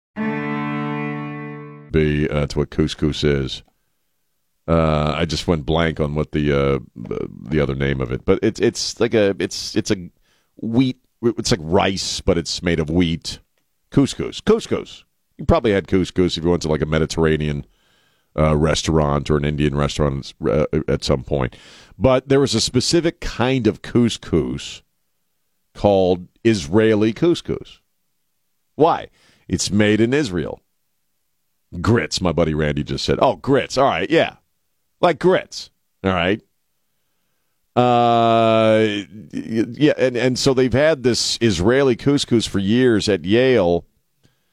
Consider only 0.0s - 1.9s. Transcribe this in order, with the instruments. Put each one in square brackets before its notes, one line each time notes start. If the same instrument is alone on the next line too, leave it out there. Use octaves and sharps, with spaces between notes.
[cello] D3 A3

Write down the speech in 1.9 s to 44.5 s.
be uh, to what couscous is. Uh, I just went blank on what the uh, the other name of it, but it's it's like a it's it's a wheat. It's like rice, but it's made of wheat. Couscous, couscous. You probably had couscous if you went to like a Mediterranean uh, restaurant or an Indian restaurant uh, at some point. But there was a specific kind of couscous called Israeli couscous. Why? It's made in Israel. Grits, my buddy Randy just said. Oh, grits. All right, yeah. Like grits. All right. Uh, yeah, and, and so they've had this Israeli couscous for years at Yale.